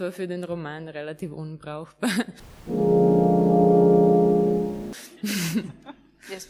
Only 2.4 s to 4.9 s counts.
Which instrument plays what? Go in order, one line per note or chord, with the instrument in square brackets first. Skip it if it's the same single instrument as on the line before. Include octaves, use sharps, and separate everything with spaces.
[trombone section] D3 F3 G#3 A#3 C#4 G#4